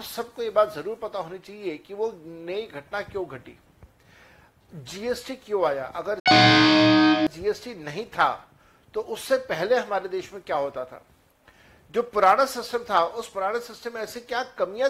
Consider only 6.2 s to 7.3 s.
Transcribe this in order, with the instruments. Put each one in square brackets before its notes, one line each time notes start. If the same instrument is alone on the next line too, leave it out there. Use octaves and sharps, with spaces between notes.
[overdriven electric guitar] D#4 F#5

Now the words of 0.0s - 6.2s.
सबको ये बात ज़रूर पता होनी चाहिए कि वो नई घटना क्यों घटी। जीएसटी क्यों आया? अगर